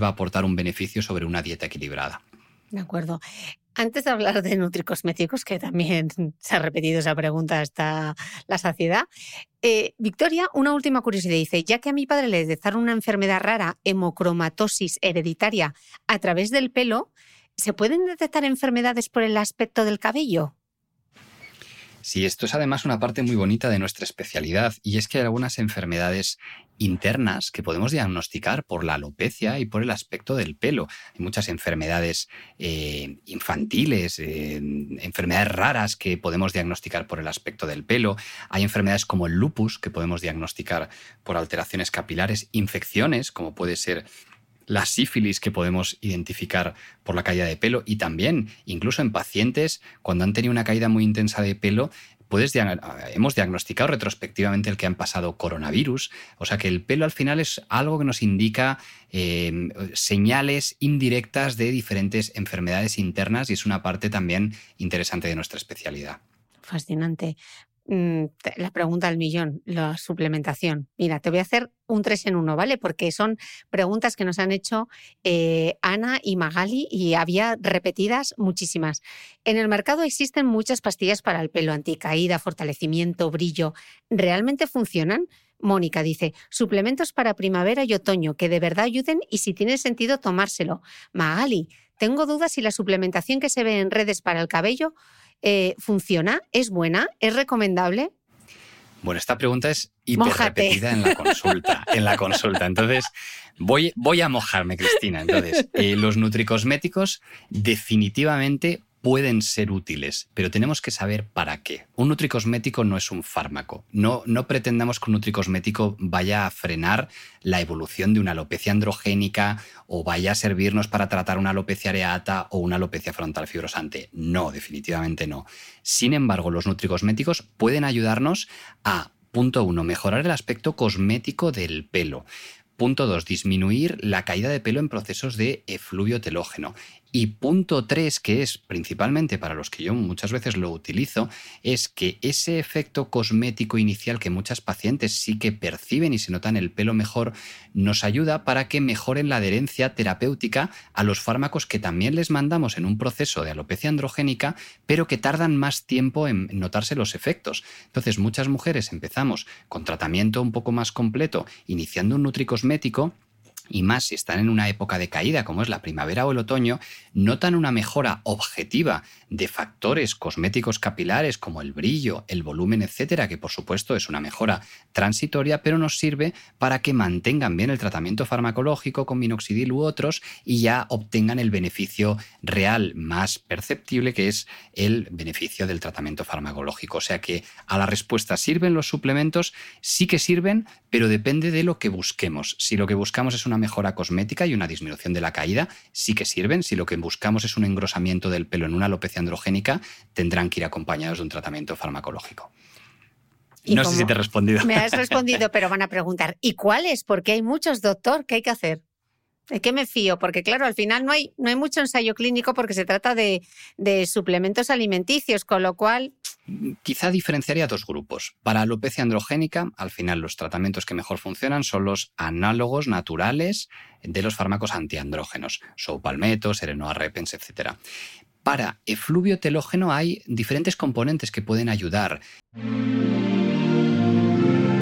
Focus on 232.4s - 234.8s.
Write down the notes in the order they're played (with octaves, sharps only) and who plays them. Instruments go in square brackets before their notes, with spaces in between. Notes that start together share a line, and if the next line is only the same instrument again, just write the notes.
[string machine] A#2 A3 C4
A#2 G3 D4 F4
D#3 A#3 D4 F4 A#4
A2 F3 A#3 F4
C3 D#3 G3 C4 F4 A4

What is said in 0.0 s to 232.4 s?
va a aportar un beneficio sobre una dieta equilibrada. De acuerdo. Antes de hablar de nutricosméticos, que también se ha repetido esa pregunta hasta la saciedad, eh, Victoria, una última curiosidad dice, ya que a mi padre le detectaron una enfermedad rara, hemocromatosis hereditaria, a través del pelo, ¿se pueden detectar enfermedades por el aspecto del cabello? Sí, esto es además una parte muy bonita de nuestra especialidad y es que hay algunas enfermedades internas que podemos diagnosticar por la alopecia y por el aspecto del pelo. Hay muchas enfermedades eh, infantiles, eh, enfermedades raras que podemos diagnosticar por el aspecto del pelo. Hay enfermedades como el lupus que podemos diagnosticar por alteraciones capilares, infecciones como puede ser la sífilis que podemos identificar por la caída de pelo y también incluso en pacientes cuando han tenido una caída muy intensa de pelo puedes hemos diagnosticado retrospectivamente el que han pasado coronavirus. O sea que el pelo al final es algo que nos indica eh, señales indirectas de diferentes enfermedades internas y es una parte también interesante de nuestra especialidad. Fascinante. Mm, la pregunta del millón, la suplementación. Mira, te voy a hacer un tres en uno, ¿vale? Porque son preguntas que nos han hecho eh, Ana y Magali y había repetidas muchísimas. En el mercado existen muchas pastillas para el pelo, anticaída, fortalecimiento, brillo. ¿Realmente funcionan? Mónica dice, suplementos para primavera y otoño que de verdad ayuden y si tiene sentido tomárselo. Magali, tengo dudas si la suplementación que se ve en redes para el cabello eh, ¿funciona? ¿Es buena? ¿Es recomendable? Bueno, esta pregunta es hiper repetida en la consulta. en la consulta. Entonces, voy, voy a mojarme, Cristina. Entonces, eh, los nutricosméticos definitivamente pueden ser útiles, pero tenemos que saber para qué. Un nutricosmético no es un fármaco. No, no pretendamos que un nutricosmético vaya a frenar la evolución de una alopecia androgénica o vaya a servirnos para tratar una alopecia areata o una alopecia frontal fibrosante. No, definitivamente no. Sin embargo, los nutricosméticos pueden ayudarnos a Punto uno, mejorar el aspecto cosmético del pelo. Punto 2. Disminuir la caída de pelo en procesos de efluvio telógeno. Y punto 3, que es principalmente para los que yo muchas veces lo utilizo, es que ese efecto cosmético inicial que muchas pacientes sí que perciben y se notan el pelo mejor, nos ayuda para que mejoren la adherencia terapéutica a los fármacos que también les mandamos en un proceso de alopecia androgénica, pero que tardan más tiempo en notarse los efectos. Entonces, muchas mujeres empezamos con tratamiento un poco más completo, iniciando un nutricosmético y más si están en una época de caída como es la primavera o el otoño, notan una mejora objetiva de factores cosméticos capilares como el brillo, el volumen, etcétera, que por supuesto es una mejora transitoria, pero nos sirve para que mantengan bien el tratamiento farmacológico con minoxidil u otros y ya obtengan el beneficio real más perceptible que es el beneficio del tratamiento farmacológico. O sea que a la respuesta sirven los suplementos, sí que sirven, pero depende de lo que busquemos. Si lo que buscamos es una mejora cosmética y una disminución de la caída, sí que sirven. Si lo que buscamos es un engrosamiento del pelo en una alopecia androgénica, tendrán que ir acompañados de un tratamiento farmacológico. No sé si te he respondido. Me has respondido, pero van a preguntar, ¿y cuáles? Porque hay muchos, doctor, ¿qué hay que hacer? ¿De qué me fío? Porque claro, al final no hay, no hay mucho ensayo clínico porque se trata de, de suplementos alimenticios, con lo cual Quizá diferenciaría dos grupos. Para alopecia androgénica, al final los tratamientos que mejor funcionan son los análogos naturales de los fármacos antiandrógenos, Sopalmeto, Serenoa repens, etc. Para efluvio telógeno hay diferentes componentes que pueden ayudar